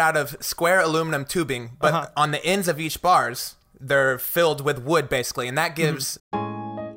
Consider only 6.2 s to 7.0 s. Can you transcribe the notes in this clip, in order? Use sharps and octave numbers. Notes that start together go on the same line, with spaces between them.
A2 G#3 C#4 G#5
D#5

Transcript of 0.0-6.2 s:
out of square aluminum tubing, but Uh-huh. on the ends of each bars, they're filled with wood basically, and that gives